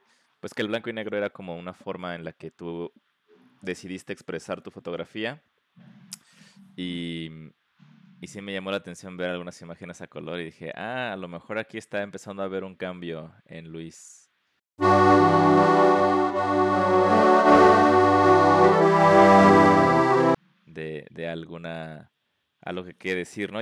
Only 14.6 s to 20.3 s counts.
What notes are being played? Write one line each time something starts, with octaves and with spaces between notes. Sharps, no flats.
G2 D4 F#4
E3
G3
G2
G2 D4 F#4
F#3
A3
G2
G2
E3
G3 G4
A4
E4 G4
G2
E2
C3
F#4
E3 C4 E4